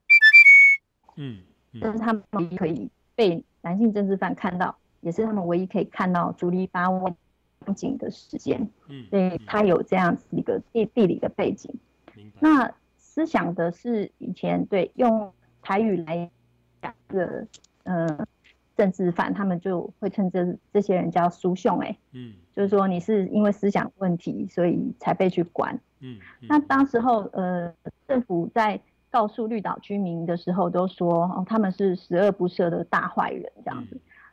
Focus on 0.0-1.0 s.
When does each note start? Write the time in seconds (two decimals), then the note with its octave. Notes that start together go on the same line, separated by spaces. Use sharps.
0.10 D7
0.21 A6
0.33 D7
0.45 C#7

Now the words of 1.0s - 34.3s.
嗯，嗯但是他们可以被男性政治犯看到，也是他们唯一可以看到竹篱笆外景的时间。嗯，所以他有这样子一个地地理的背景。那思想的是以前对用台语来讲的，呃。政治犯，他们就会称这这些人叫苏兄哎，嗯，就是说你是因为思想问题，所以才被去关，嗯，嗯，那当时候呃，政府在告诉绿岛居民的时候，都说哦，他们是十恶不赦的大坏人，这样子，嗯、